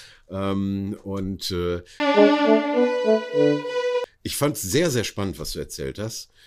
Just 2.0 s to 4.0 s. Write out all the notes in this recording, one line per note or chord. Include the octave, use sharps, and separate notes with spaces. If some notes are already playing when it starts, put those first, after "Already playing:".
Already playing: D4
G#3
A3
B3 B4
A3
D3 B4
B4